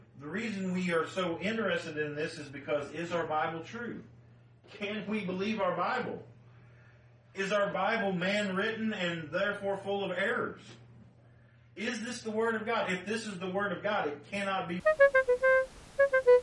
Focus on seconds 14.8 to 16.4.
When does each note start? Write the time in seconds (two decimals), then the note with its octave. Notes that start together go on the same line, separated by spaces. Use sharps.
14.86 D#5
15.00 C#5
15.15 C5
15.28 B4
15.43 C5
15.99 C#5
16.13 C5
16.27 B4